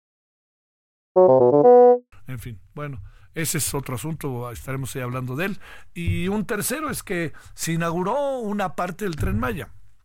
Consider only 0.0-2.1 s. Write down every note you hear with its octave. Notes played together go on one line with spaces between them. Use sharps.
F#3
C3
B2
D3
B3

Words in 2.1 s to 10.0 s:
En fin, bueno, ese es otro asunto, estaremos ahí hablando de él. Y un tercero es que se inauguró una parte del tren Maya.